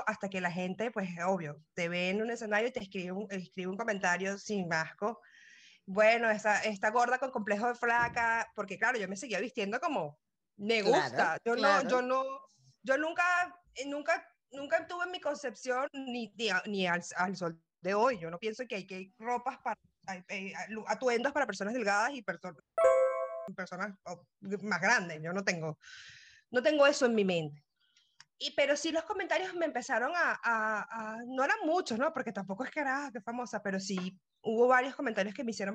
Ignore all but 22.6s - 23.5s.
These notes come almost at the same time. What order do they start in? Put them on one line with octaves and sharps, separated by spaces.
E5 C#6 C5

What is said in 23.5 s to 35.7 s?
personas más grandes. Yo no tengo, no tengo eso en mi mente. Y, pero sí los comentarios me empezaron a, a, a, no eran muchos, ¿no? Porque tampoco es que era que famosa, pero sí hubo varios comentarios que me hicieron